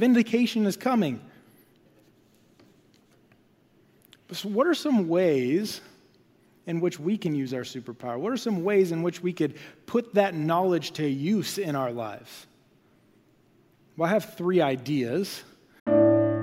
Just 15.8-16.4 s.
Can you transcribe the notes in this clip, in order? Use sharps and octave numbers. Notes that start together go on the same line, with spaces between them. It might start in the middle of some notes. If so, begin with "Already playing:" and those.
A2 D4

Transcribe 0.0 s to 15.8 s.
Vindication is coming. So, what are some ways in which we can use our superpower? What are some ways in which we could put that knowledge to use in our lives? Well, I have three ideas.